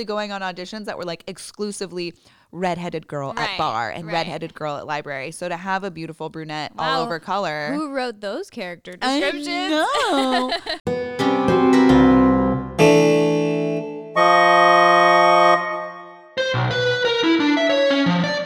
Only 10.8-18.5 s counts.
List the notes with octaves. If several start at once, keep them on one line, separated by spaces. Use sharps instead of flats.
B3
C3 G3 C#4
C4 F#4 C5
E4 A#4 B4
C2 F4
E3 A3 D4
F3 D#5 C#6
C5
B1
B4
A#4
E4
D4
E5
C#5
C#4
F3
D5